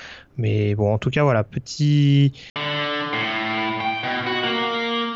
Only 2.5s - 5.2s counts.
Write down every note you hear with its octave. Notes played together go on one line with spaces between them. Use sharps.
D3
A2
G5
B2
F#4
A#3